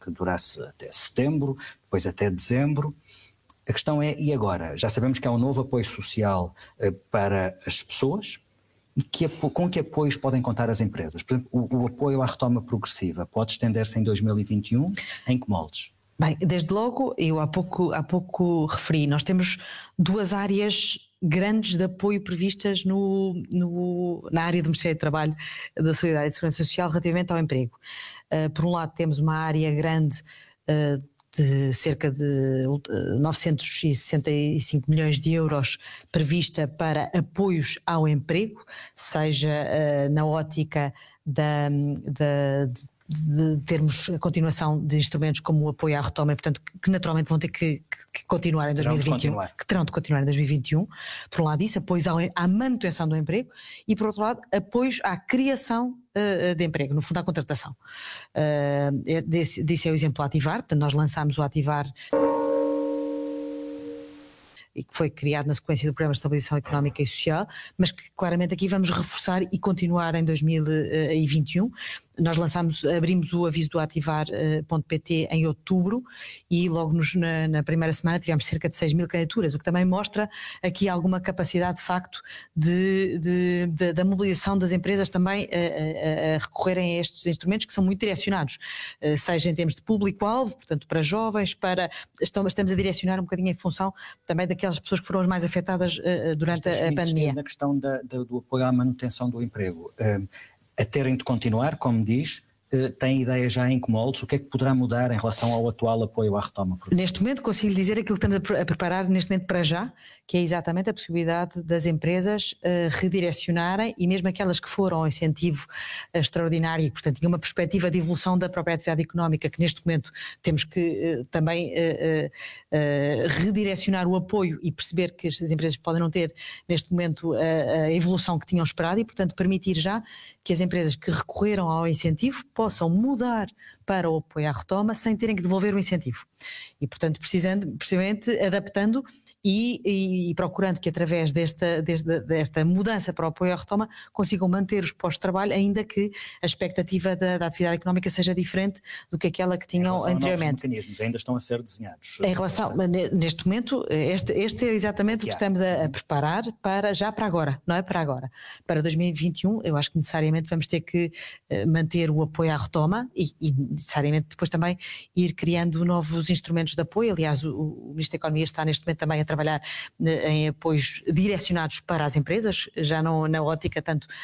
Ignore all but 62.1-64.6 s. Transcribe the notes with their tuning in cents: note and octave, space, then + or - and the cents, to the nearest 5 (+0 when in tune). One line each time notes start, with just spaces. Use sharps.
D4 +0 A#4 +0 C#5 -40